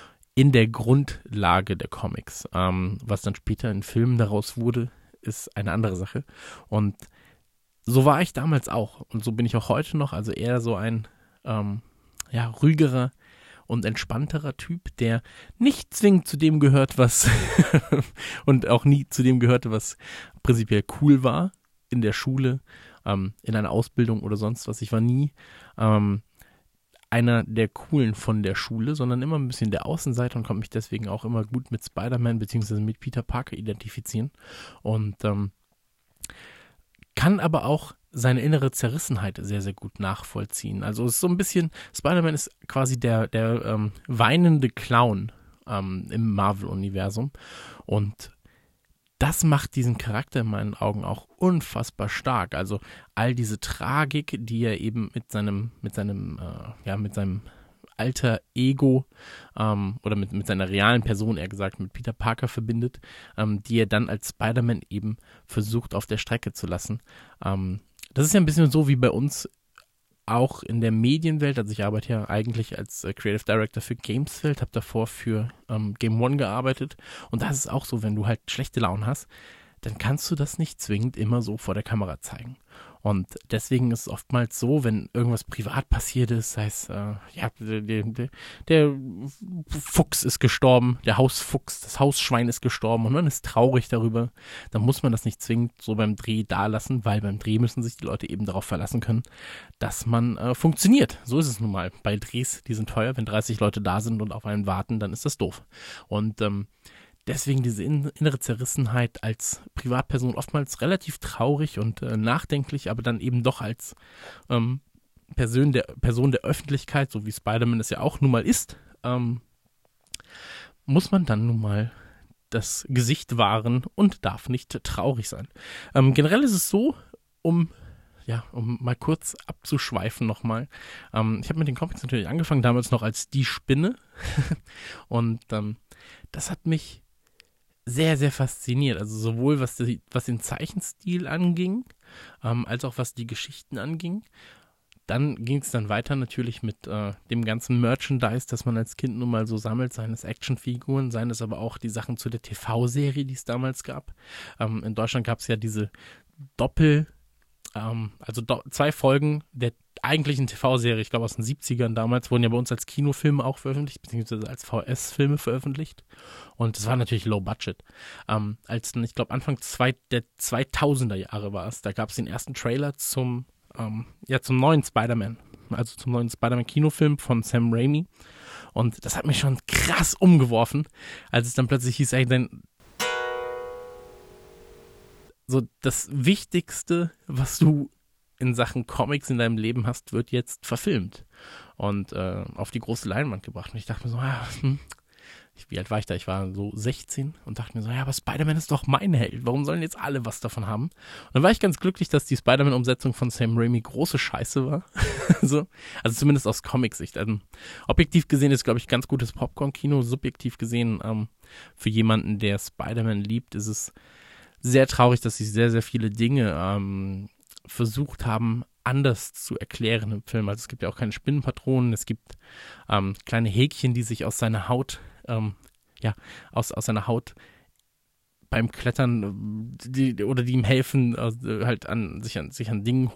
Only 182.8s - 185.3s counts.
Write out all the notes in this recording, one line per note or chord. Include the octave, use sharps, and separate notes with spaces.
F#4 G#4 A#4 B4 D#5